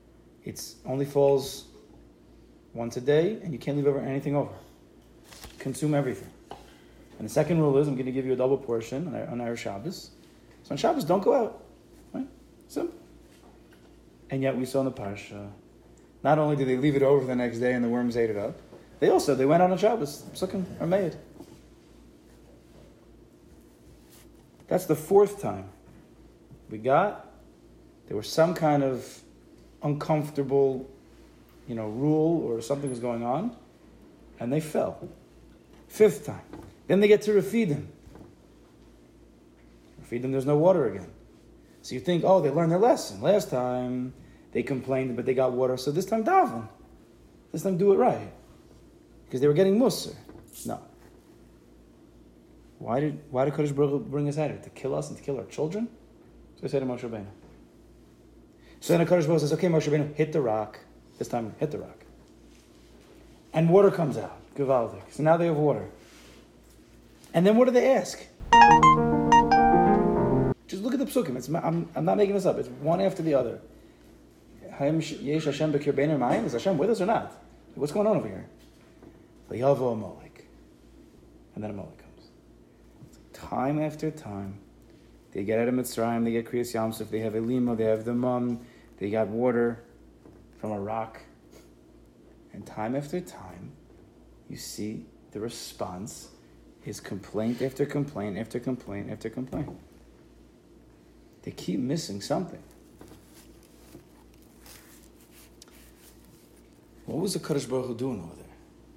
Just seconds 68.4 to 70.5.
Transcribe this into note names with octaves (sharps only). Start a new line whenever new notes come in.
A#3 A#5
G#5
D#3 A#5
D#3 C6
A#3
D4
A#3
A#5
A#3
G5
A#3
F3
G#3
G#3
C2
C3